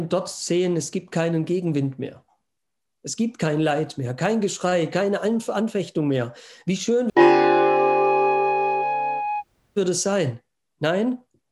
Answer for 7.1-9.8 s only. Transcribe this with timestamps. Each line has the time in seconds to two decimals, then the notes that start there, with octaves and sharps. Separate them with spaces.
7.17 D3 C4 F4 G4 G#5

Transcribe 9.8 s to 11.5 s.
wird es sein? Nein,